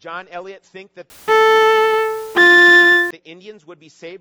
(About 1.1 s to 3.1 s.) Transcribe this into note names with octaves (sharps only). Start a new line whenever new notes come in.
A4
F4 A6